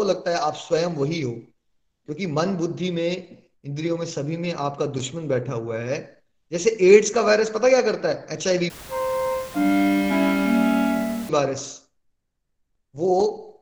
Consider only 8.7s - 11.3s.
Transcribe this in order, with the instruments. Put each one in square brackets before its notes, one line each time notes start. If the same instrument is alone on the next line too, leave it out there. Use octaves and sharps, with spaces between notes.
[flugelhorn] C5 [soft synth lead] A#5
[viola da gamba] G3 [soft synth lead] D4 [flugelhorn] F5
[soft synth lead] B3 [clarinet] C#4 [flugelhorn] E4
[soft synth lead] A#3 [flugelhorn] E5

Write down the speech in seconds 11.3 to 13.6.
वायरस वो